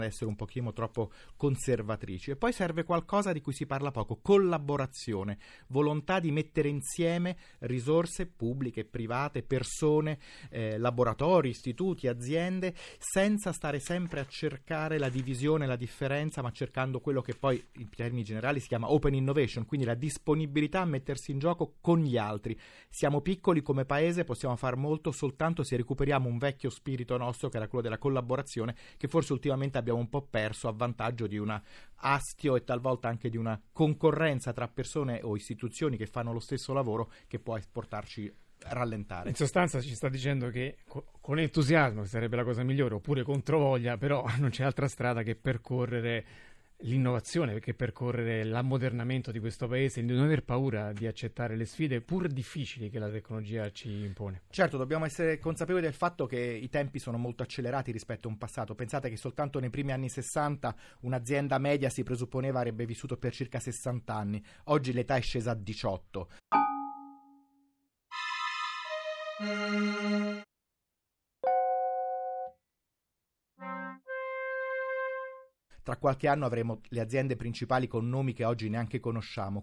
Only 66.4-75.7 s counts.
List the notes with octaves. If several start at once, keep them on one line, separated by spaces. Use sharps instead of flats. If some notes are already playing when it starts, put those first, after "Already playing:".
C#4 G#5 A5 D#6
B5 C6 D#6 E6 A6
D#5
G#3 D#5 F6 C7
C5 F#5
F#3 C4
C5